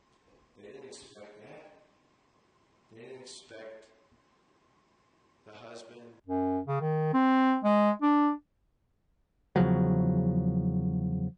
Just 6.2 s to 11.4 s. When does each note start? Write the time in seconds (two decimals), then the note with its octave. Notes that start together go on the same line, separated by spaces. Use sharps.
6.27 F#2
6.67 C#3
6.81 D#3
7.13 C4
7.64 G#3
8.02 D4
9.56 E2 C#3 F3 F#3